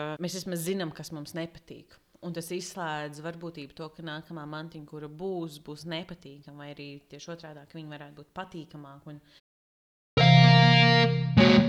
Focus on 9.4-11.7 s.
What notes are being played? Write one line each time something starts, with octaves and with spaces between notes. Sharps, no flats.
C3 E3 A#4 F5
G#3 A#3 F#4 C#5